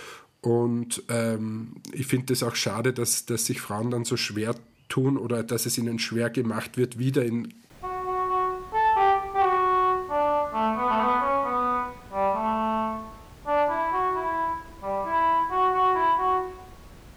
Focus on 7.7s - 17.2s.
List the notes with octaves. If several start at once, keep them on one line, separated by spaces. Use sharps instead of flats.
F#4
F#4
F#4
A4
G4
G4
F#4
D4
A3
B3
A3
B3
C#4
B3
G3
A3
D4
E4
F#4
E4
G3
E4
F#4
F#4
E4
F#4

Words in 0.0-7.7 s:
Und ähm, ich finde es auch schade, dass, dass sich Frauen dann so schwer tun oder dass es ihnen schwer gemacht wird, wieder in,